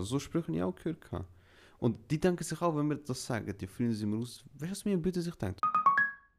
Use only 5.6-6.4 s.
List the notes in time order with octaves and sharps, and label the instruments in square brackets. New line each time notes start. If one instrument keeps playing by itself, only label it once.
[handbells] D#6
D#6
C#6
G#6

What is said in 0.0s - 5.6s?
So Sprüche habe ich auch gehört. gehabt. Und die denken sich auch, wenn wir das sagen, die früher sind wir aus, weißt du, was mir bitte sich denkt?